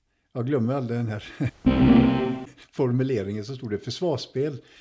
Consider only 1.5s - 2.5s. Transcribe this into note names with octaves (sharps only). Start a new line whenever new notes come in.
C2 C4
C3
A#3